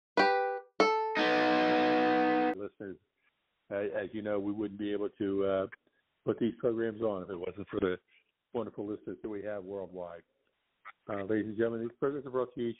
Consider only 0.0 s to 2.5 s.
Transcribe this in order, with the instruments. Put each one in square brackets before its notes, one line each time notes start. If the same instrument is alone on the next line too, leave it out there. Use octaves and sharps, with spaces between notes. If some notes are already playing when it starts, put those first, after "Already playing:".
[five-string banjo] G4 B4
A4
[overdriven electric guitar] B3 D#4